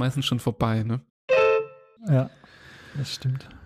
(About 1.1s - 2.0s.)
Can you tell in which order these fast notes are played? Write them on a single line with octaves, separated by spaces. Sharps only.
C5 D#5 A4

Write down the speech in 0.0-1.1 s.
meistens schon vorbei, ne?